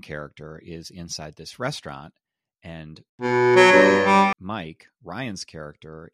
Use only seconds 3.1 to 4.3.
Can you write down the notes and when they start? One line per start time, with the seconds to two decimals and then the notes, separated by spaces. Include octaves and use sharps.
3.21 B2
3.56 F#3
3.72 G2
4.02 G3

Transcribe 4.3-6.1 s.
Mike, Ryan's character,